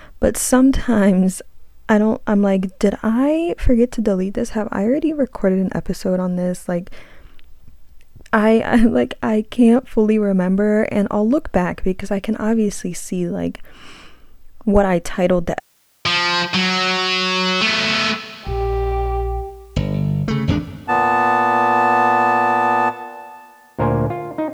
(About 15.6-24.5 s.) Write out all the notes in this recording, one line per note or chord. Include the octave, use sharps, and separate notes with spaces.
F3
F#3
A3 B3
A#1 G4
G1
C#3 A3
G#1 E2 G#3 D4
A#2 B3 A5
D2 A#2 A#4 C5 G#5
F4
D#4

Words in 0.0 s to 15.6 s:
But sometimes I don't, I'm like, did I forget to delete this? Have I already recorded an episode on this? Like, I, I like, I can't fully remember and I'll look back because I can obviously see like what I titled the